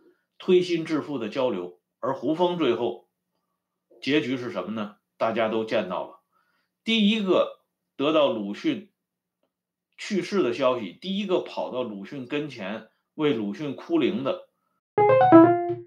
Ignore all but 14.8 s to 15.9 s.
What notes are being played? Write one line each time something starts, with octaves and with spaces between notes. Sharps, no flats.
G#4
C5
F#5
E4
F4